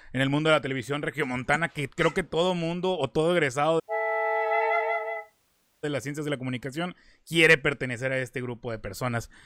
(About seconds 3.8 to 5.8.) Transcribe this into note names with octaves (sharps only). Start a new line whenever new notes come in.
A4 E5 G#5